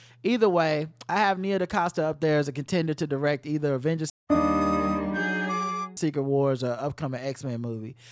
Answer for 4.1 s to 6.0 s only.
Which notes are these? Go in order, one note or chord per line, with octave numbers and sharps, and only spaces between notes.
D#2 G3 D4 D#4 D#6
F#3 G#4 G6
D6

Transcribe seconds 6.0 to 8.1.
Secret Wars or upcoming X Men movie.